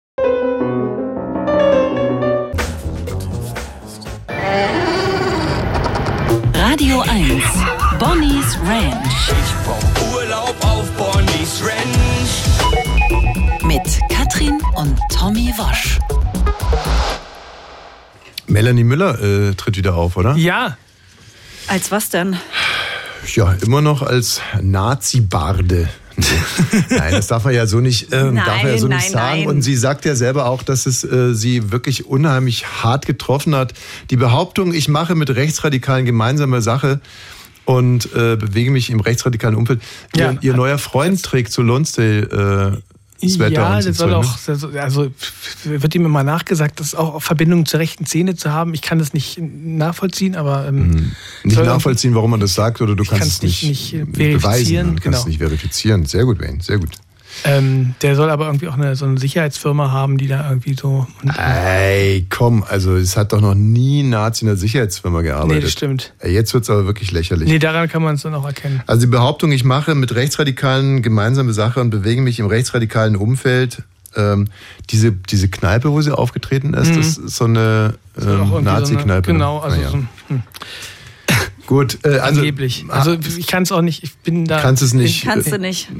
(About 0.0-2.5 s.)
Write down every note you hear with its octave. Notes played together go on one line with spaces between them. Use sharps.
C5
C4 B4
C4
B2
G#3
C4
B1
B1
D5
B1
C#5
C4 C5
B2
C#5
B2
D5